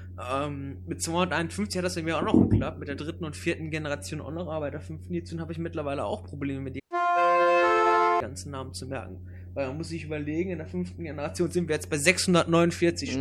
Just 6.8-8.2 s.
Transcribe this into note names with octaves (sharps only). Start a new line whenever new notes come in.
F4
C5
F4
A4
F4